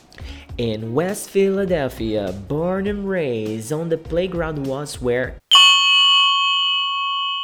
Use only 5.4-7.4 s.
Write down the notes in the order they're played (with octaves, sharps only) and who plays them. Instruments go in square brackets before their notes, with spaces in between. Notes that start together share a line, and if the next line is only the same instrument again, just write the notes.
[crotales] C#6 F#7 G7